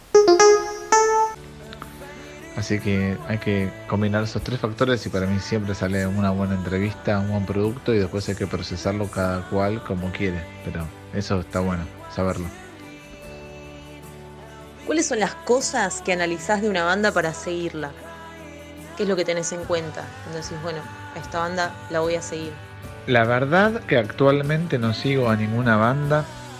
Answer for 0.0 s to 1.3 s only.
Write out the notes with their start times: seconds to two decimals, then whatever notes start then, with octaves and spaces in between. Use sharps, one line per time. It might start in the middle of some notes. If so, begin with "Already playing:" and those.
0.15 G#4
0.28 F4
0.40 G#4
0.92 A4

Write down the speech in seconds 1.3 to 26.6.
Así que hay que combinar esos tres factores y para mí siempre sale una buena entrevista, un buen producto y después hay que procesarlo cada cual como quiere. Pero eso está bueno, saberlo. ¿Cuáles son las cosas que analizás de una banda para seguirla? ¿Qué es lo que tenés en cuenta? Cuando decís, bueno, esta banda la voy a seguir. La verdad que actualmente no sigo a ninguna banda,